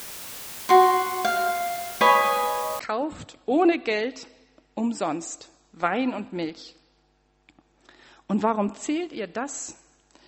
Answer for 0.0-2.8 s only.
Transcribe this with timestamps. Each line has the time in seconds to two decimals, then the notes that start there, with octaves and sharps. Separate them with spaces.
0.69 F#4 C6
1.25 F5
2.01 B4 C#5 D#5 G#5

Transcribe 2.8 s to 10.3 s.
kauft ohne Geld umsonst Wein und Milch. Und warum zählt ihr das